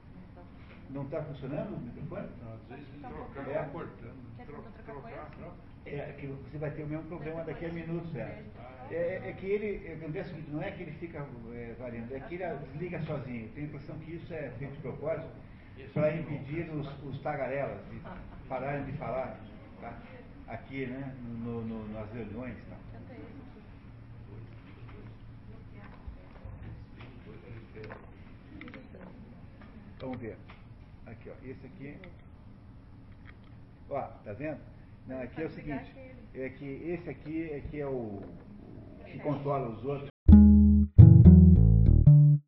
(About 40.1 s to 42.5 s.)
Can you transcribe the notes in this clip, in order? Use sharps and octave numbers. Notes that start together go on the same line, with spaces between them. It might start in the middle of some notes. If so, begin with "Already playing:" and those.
D#2 G#3
F#2 A#2 C#3 E3
E2 E3 F#3
A1
D#1
D3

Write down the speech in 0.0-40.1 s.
Não está funcionando o microfone? Não, às vezes trocar, é. cortando. trocar, trocar. É que você vai ter o mesmo problema daqui a minutos. É, é, é que ele, acontece não é que ele fica é, variando, é que ele desliga sozinho. Tenho a impressão que isso é feito de propósito para impedir os, os, tagarelas de pararem de falar tá? Aqui, né, no, no, nas reuniões. Tá? Vamos ver. Aqui, ó. Esse aqui. Ó, tá vendo? Não, aqui é o seguinte. É que esse aqui é que é o que controla os outros.